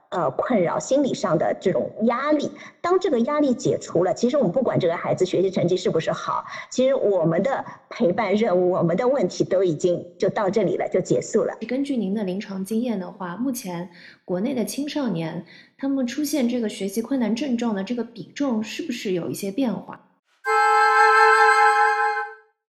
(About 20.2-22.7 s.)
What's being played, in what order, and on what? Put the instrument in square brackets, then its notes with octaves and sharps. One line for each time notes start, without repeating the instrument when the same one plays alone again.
[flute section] A4 G#5 C6 G6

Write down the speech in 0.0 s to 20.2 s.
呃，困扰心理上的这种压力，当这个压力解除了，其实我们不管这个孩子学习成绩是不是好，其实我们的陪伴任务，我们的问题都已经就到这里了，就结束了。根据您的临床经验的话，目前国内的青少年他们出现这个学习困难症状的这个比重是不是有一些变化？